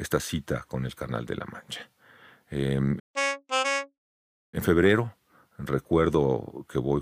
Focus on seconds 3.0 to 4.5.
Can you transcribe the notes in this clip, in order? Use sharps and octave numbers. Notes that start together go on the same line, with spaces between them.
C#4
C4
C#4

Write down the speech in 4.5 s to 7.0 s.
en febrero, recuerdo que voy